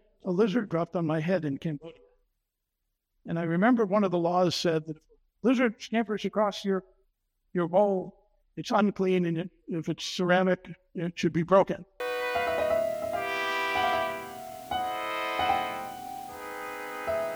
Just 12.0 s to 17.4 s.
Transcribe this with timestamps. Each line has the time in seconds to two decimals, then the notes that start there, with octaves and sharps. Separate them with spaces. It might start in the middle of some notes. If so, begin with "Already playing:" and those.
Already playing: D#4 F#4 B4
12.35 F5
12.47 E5
12.58 D#5
12.70 E5
13.02 E5
13.13 B3 E4 G4 F5
13.75 F#5
13.84 F5
13.93 E5
14.71 E4 A4 C5 D#5 F#5
15.39 F#5
15.49 G5
16.28 C4 D#4 G#4 B4
17.07 E5